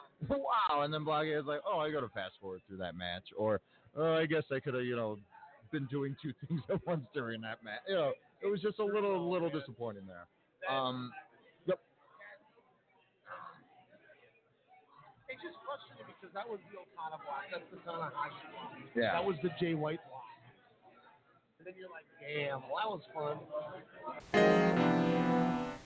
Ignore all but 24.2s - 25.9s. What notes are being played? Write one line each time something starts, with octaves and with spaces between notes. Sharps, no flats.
D#3 F3 F#3 G#3 C4 F4 G#4 D#5
C3 E3 B3 D4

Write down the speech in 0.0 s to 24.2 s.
wow, and then Block A is like, oh, I got to fast forward through that match, or oh, I guess I could have, you know, been doing two things at once during that match. You know, it was just a little little disappointing there. Um, yep. It just frustrated me because that was the Okada block. That's the Tanahashi block. Yeah. That was the Jay White block. And then you're like, damn, well, that was fun.